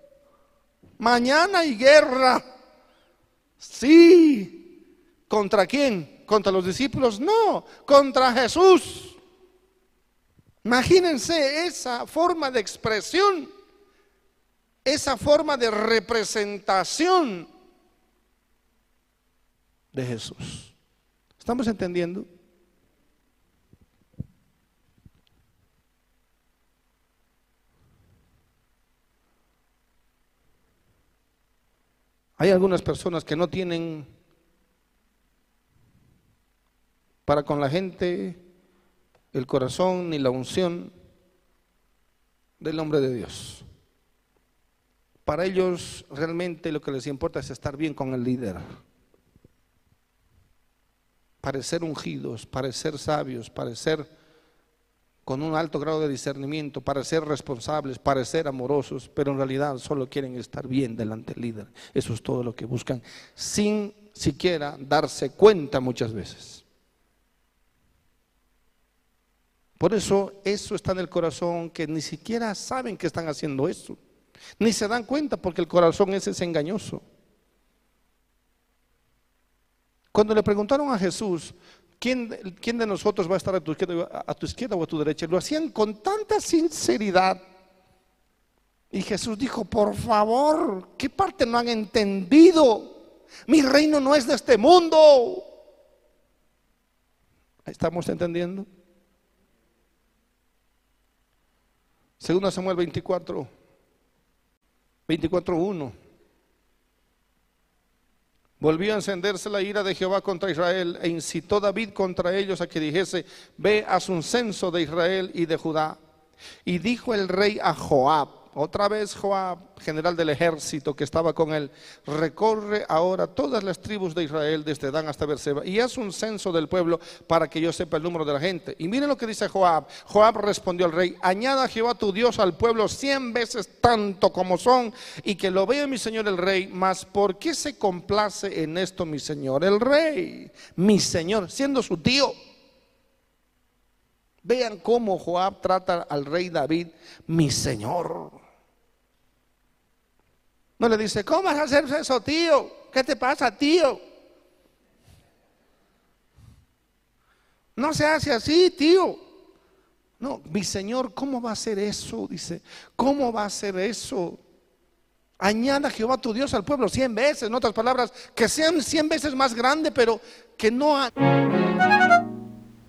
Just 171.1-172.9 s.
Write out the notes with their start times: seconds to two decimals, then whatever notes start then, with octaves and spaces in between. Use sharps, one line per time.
171.18 C#3 F3 A#3 C#4
171.49 F3 G#3 C#4 F#4
171.79 A#2 G#3 D#4 F#4 F#5
171.90 G#5
172.00 F#5
172.10 F5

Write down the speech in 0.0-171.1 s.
Mañana hay guerra. Sí. ¿Contra quién? ¿Contra los discípulos? No, contra Jesús. Imagínense esa forma de expresión, esa forma de representación de Jesús. ¿Estamos entendiendo? Hay algunas personas que no tienen para con la gente el corazón ni la unción del nombre de Dios. Para ellos realmente lo que les importa es estar bien con el líder. Parecer ungidos, parecer sabios, parecer con un alto grado de discernimiento, para ser responsables, para ser amorosos, pero en realidad solo quieren estar bien delante del líder. Eso es todo lo que buscan, sin siquiera darse cuenta muchas veces Por eso eso está en el corazón que ni siquiera saben que están haciendo eso. Ni se dan cuenta porque el corazón ese es engañoso. Cuando le preguntaron a Jesús, ¿quién, de nosotros va a estar a tu, izquierda, a tu izquierda o a tu derecha? Lo hacían con tanta sinceridad. Y Jesús dijo, por favor, ¿qué parte no han entendido? Mi reino no es de este mundo. ¿Estamos entendiendo? Segunda Samuel 24, 24.1. Volvió a encenderse la ira de Jehová contra Israel e incitó David contra ellos a que dijese, ve, haz un censo de Israel y de Judá. Y dijo el rey a Joab, otra vez Joab, general del ejército que estaba con él, recorre ahora todas las tribus de Israel desde Dan hasta Berseba y hace un censo del pueblo para que yo sepa el número de la gente. Y miren lo que dice Joab. Joab respondió al rey, añada Jehová tu Dios al pueblo cien veces tanto como son y que lo vea mi señor el rey, mas ¿por qué se complace en esto mi señor el rey? Mi señor, siendo su tío. Vean cómo Joab trata al rey David, mi señor. No le dice, ¿cómo vas a hacer eso, tío? ¿Qué te pasa, tío? No se hace así, tío. No, mi Señor, ¿cómo va a hacer eso? Dice, ¿cómo va a hacer eso? Añada Jehová tu Dios al pueblo cien veces, en otras palabras, que sean cien veces más grande, pero que no,